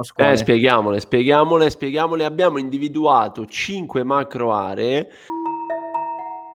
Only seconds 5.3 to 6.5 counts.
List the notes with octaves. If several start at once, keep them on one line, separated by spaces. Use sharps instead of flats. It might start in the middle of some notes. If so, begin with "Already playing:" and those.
Already playing: E4
A#5
E5
A#5
F#5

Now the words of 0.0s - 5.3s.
Eh, spieghiamole, spieghiamole, spieghiamole. Abbiamo individuato cinque macro aree